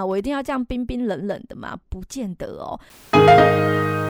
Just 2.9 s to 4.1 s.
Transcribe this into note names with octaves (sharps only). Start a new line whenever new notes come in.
G#2 D#3 G#4 G#5
F5
D#4 D#5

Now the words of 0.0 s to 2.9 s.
我一定要这样冰冰冷冷的吗？不见得哦。